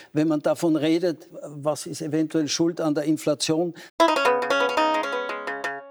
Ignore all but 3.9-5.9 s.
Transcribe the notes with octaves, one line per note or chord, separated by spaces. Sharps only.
E4
D#4
C#4
C#3 B3
C#3
C#4
B3
C#4
C#3 D#4
G#3
C#4
B3
G#3
C#3
C#3